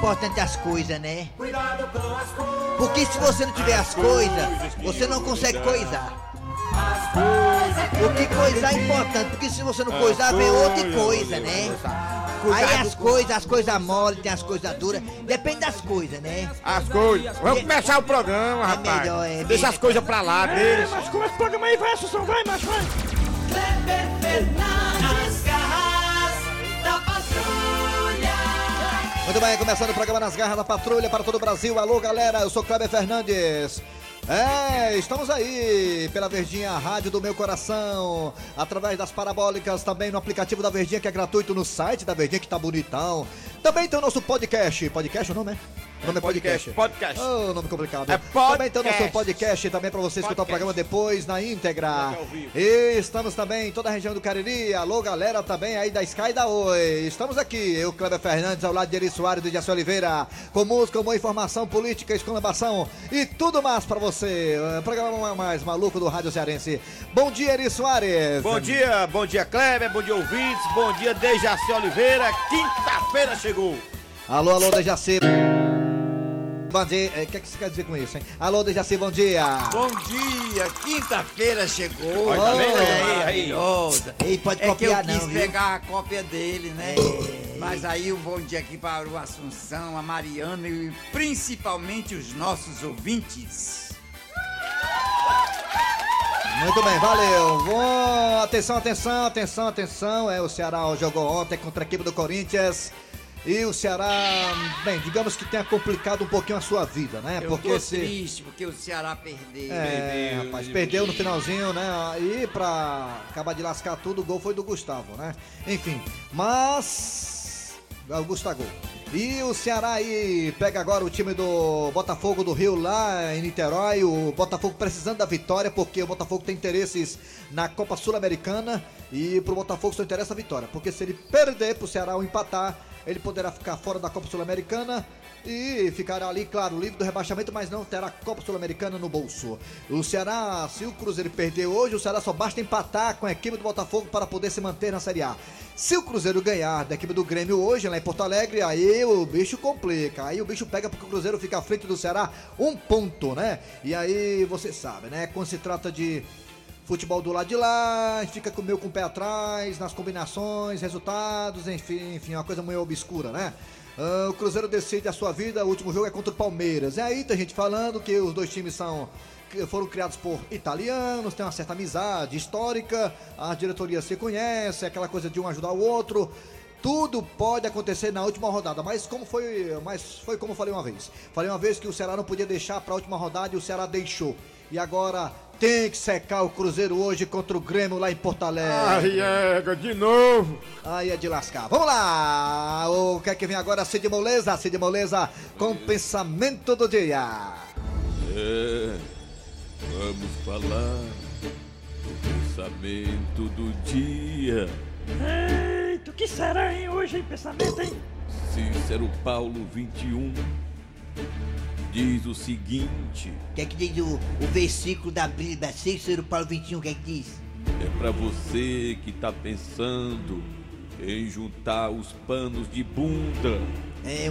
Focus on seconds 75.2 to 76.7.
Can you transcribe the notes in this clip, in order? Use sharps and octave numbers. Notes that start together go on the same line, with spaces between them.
C3 D#3 F#4 F5